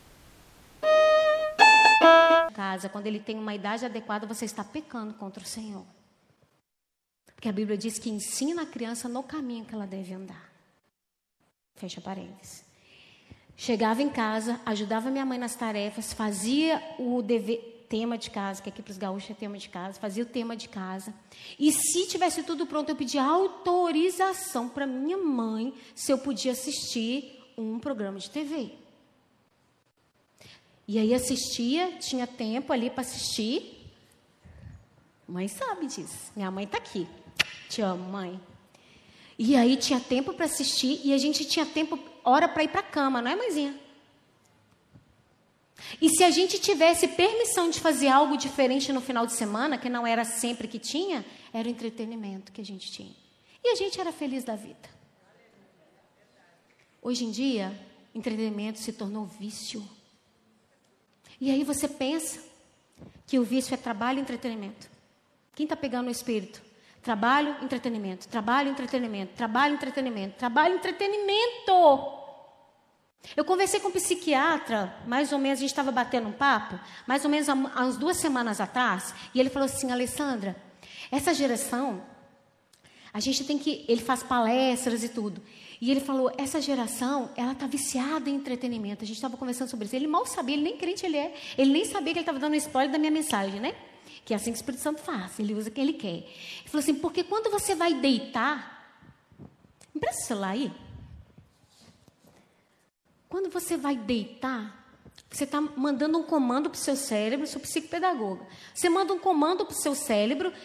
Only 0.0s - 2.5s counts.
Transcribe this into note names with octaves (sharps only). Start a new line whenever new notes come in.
D#5
A5
E4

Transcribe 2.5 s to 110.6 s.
casa, quando ele tem uma idade adequada, você está pecando contra o Senhor. Porque a Bíblia diz que ensina a criança no caminho que ela deve andar. Fecha parênteses. Chegava em casa, ajudava minha mãe nas tarefas, fazia o dever, tema de casa, que aqui para os gaúchos é tema de casa, fazia o tema de casa. E se tivesse tudo pronto, eu pedia autorização para minha mãe se eu podia assistir um programa de TV. E aí assistia, tinha tempo ali para assistir. Mãe sabe disso. Minha mãe está aqui. Te amo, mãe. E aí tinha tempo para assistir e a gente tinha tempo, hora para ir para a cama, não é, mãezinha? E se a gente tivesse permissão de fazer algo diferente no final de semana, que não era sempre que tinha, era o entretenimento que a gente tinha. E a gente era feliz da vida. Hoje em dia, entretenimento se tornou vício. E aí você pensa que o vício é trabalho e entretenimento. Quem está pegando o espírito? Trabalho, entretenimento, trabalho, entretenimento, trabalho, entretenimento, trabalho, entretenimento. Eu conversei com um psiquiatra, mais ou menos, a gente estava batendo um papo, mais ou menos há umas duas semanas atrás, e ele falou assim: Alessandra, essa geração, a gente tem que. Ele faz palestras e tudo. E ele falou: essa geração, ela está viciada em entretenimento. A gente estava conversando sobre isso. Ele mal sabia, ele nem crente ele é. Ele nem sabia que ele estava dando spoiler da minha mensagem, né? Que é assim que o Espírito Santo faz. Ele usa o que ele quer. Ele falou assim: porque quando você vai deitar. Empresta o celular aí. Quando você vai deitar, você está mandando um comando para o seu cérebro, sou psicopedagoga. Você manda um comando para o seu cérebro